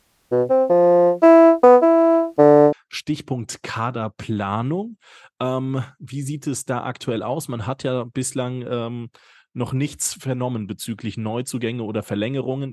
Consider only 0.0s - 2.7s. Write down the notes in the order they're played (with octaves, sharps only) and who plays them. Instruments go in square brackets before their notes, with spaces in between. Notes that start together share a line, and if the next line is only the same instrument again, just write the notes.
[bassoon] B2
C4
F3
E4
B3
E4
D3